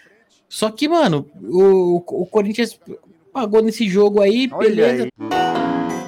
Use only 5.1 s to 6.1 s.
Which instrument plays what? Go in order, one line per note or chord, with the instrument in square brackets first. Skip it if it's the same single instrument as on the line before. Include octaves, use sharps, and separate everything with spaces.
[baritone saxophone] A2 [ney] D4
[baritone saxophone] E2 [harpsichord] A#3 B3 D4 [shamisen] F#4 [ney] G#5
[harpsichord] A#1 [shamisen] A#3 [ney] C#4
[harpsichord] F#3 B5 [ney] C5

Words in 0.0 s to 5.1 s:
Só que, mano, o, o Corinthians pagou nesse jogo aí, Olha beleza.